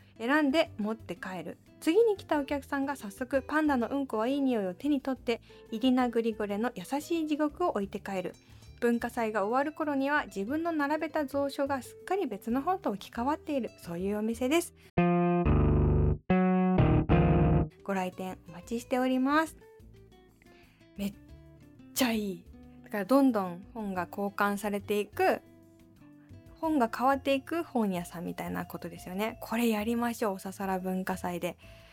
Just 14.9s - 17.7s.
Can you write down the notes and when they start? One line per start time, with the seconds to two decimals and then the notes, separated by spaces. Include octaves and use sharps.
14.98 F3
15.46 G1 D2
16.30 F#3
16.78 D#1 B1 A#2 D#3
17.09 G1 C#2 D#3 F3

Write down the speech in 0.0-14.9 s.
選んで持って帰る。次に来たお客さんが早速パンダのうんこはいい匂いを手に取って、イリナグリゴレの優しい地獄を置いて帰る。文化祭が終わる頃には自分の並べた蔵書がすっかり別の本と置き換わっている、そういうお店です。